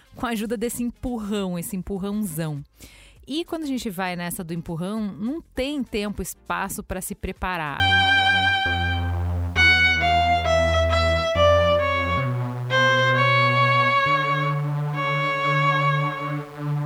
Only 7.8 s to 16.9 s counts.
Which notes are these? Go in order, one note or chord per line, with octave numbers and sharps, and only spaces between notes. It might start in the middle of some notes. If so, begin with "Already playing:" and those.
Already playing: F#2 G5
F2
E2 F#5
F5
E5
E5
F2 D5
C#5
C3
B2
C5
C#5
D3
C#5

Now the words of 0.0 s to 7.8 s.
com a ajuda desse empurrão, esse empurrãozão. E quando a gente vai nessa do empurrão, não tem tempo, espaço para se preparar.